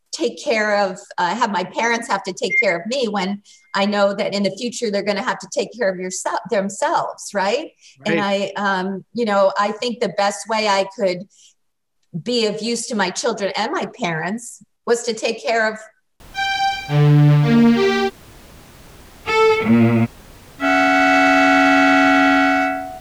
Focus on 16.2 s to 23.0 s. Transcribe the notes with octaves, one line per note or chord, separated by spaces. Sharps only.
G5
D3
A#3
G4
A4
A#2
C#4 E5 F#5